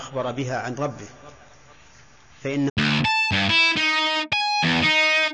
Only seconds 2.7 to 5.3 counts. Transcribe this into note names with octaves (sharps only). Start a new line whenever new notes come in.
D2
A5
G2
E4
D#4
G#5
E2
D#4